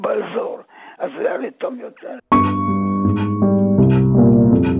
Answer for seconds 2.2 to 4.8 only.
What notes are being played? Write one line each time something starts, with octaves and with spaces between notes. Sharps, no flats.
G2 C#6
G3
G#2
G3
C2
A#2 G3
F2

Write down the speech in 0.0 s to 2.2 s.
באזור. אז זה היה לי טוב יותר